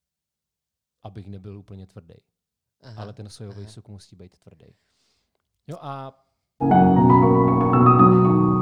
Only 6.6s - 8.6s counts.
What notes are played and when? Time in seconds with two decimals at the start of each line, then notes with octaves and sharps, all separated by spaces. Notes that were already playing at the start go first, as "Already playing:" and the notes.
Already playing: C#3 E3 A#3 G#5
6.71 F#2 F#5
6.96 B2 A#5
7.10 B5
7.22 A#3 C#6
7.35 B5
7.48 A#3 C#6
7.61 C#6
7.73 B2 E6
7.86 D#6
7.99 F#3 D#6
8.25 D#3 C#6